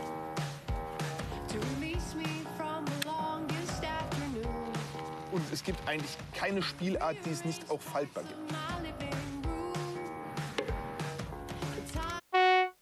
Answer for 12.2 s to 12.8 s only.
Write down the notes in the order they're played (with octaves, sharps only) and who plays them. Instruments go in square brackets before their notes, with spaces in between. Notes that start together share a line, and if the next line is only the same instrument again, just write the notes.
[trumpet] F#4